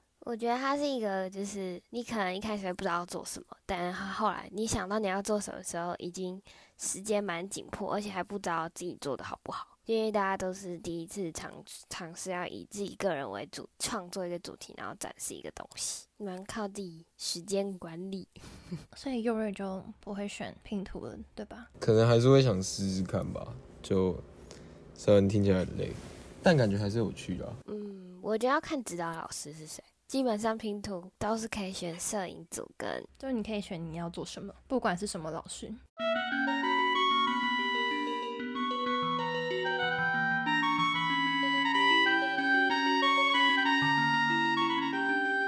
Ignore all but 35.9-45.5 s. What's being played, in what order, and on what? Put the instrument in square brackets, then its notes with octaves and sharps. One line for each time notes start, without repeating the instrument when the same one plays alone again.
[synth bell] A#3 [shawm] E5
[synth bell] A#3 [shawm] F#5
[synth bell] C#4 [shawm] G5
[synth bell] C#5 [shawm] A#5
[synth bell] F#4 [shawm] B5
[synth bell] F#4
[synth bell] F#4 [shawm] C#6
[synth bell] A#3
[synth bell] B3 [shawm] B5
[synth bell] B3
G4
A#4
D4
A#4
A#4
B3
[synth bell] B3 [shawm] C#6
[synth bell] B4
[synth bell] B3 [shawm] C#6
[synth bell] E3
[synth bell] B4 [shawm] A#5
[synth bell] B4
[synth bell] F#4 [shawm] A#5
[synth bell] B4 [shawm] G5
[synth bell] E3 [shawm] F#5
[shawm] G5
[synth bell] E3
A#3
E3
[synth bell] D4 [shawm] A#5
[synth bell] D4 [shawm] C#6
[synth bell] E3 [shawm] C#6
[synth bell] E3 [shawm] B5
[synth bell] C#4
C#4
C#5
C#4
[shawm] A#5
[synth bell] G4 [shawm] B5
[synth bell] E4
[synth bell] E4 [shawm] G5
[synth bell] C#5
[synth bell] C#4 [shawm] G5
[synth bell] F#4
[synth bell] C#4 [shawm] A#5
[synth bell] F#4
[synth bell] C#5 [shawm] C#6
[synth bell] C#5
[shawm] C#6
[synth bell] C#4 [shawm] B5
[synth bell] C#4
[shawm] G5
[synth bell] C#4 [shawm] A#5
[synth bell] D3
A#3
A#3
E4
E4
[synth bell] E4 [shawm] C#6
[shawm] B5
[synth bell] C#4 [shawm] A#5
[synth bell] G4 [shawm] G5
[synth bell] D4
G4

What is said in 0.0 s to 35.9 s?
我觉得它是一个，就是你可能一开始不知道做什么，但后来你想到你要做什么时候，已经时间蛮紧迫，而且还不知道自己做的好不好。因为大家都是第一次尝尝试要以自己个人为主创作一个主题，然后展示一个东西，蛮靠自己时间管理。所以幼瑞就不会选拼图了，对吧？可能还是会想试试看吧。就虽然听起来很累，但感觉还是有趣的。嗯，我觉得要看指导老师是谁。基本上拼图都是可以选摄影组跟，就是你可以选你要做什么，不管是什么老师。